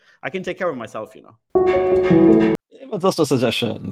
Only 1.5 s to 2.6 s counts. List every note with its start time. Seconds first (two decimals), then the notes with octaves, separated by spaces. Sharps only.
1.55 F#4
1.73 C#5
1.92 F#4
2.10 E3
2.28 A3